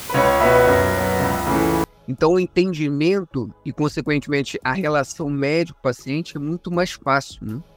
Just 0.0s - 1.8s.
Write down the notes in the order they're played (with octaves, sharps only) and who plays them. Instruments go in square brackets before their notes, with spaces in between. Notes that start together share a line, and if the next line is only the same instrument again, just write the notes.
[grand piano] B4
C#2 C#5
B2 B3 B4 E5
F#2
F#3 B3
C#2
C#3 E3 A3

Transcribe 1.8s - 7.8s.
Então o entendimento e, consequentemente, a relação médico-paciente é muito mais fácil, né?